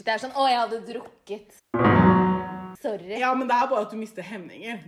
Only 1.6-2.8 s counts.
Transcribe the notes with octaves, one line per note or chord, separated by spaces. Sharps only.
A#2
B2
G#2
E2
F#3